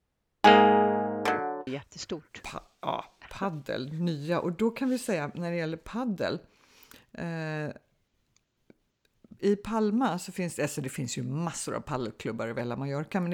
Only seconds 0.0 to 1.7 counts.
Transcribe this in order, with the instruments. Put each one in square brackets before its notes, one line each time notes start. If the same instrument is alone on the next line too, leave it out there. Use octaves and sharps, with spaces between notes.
[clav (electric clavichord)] G#2 G#3 A#3 [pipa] G#4
[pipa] D3 F#3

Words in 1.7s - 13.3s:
jättestort. Pa- ja, paddel, nya. Och då kan vi säga när det gäller paddel. Eh, I Palma så finns det, alltså det finns ju massor av paddelklubbar över hela Mallorca, men